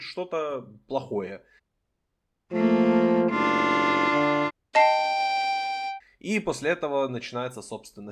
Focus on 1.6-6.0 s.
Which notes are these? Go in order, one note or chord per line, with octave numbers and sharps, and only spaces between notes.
F3 A3 A#3
F#1 D4 F4
D3
D#5 G5 A5 C7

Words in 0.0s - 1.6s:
что-то плохое.